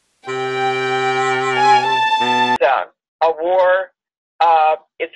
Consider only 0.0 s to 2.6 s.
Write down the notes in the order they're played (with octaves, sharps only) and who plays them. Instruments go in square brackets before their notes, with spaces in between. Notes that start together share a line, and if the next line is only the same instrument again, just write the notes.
[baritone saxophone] C3 [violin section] G5
[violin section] G#5
A5
[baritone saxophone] B2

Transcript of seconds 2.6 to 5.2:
zone, a war. Uh, it's